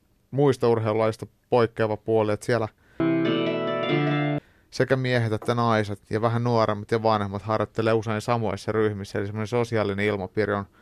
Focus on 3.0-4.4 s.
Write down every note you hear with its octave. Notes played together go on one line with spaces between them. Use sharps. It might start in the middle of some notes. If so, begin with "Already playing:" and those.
Already playing: C3 E3 C5
B2 A3 D5
E5
D5
F5
D3 F3 A3 E5
E5 F5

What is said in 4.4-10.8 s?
sekä miehet että naiset ja vähän nuoremmat ja vanhemmat harjoittelee usein samoissa ryhmissä, eli semmoinen sosiaalinen ilmapiiri on